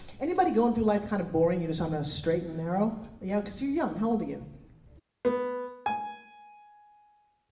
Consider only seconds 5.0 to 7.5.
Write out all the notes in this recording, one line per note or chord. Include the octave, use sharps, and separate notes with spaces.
B3
G#5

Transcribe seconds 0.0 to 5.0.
Anybody going through life kind of boring? You're just on a straight and narrow? Yeah, because you're young. How old are you?